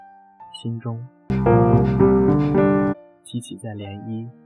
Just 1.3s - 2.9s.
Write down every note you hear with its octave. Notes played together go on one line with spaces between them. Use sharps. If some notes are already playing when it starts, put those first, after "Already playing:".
Already playing: C2
A#2 F3 A#3
C2
C3 G3
D3
G3 D4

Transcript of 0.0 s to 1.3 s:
心中。